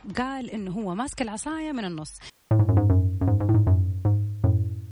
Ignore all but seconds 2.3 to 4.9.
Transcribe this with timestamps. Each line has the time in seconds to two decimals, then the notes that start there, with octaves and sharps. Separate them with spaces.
2.51 A2
2.59 G#2
2.68 F#2
2.77 G#2
2.90 F#2
3.21 F#2
3.28 G#2
3.40 G#2
3.49 A2
3.54 G#2
3.67 F#2
4.05 G#2
4.44 F#2 A2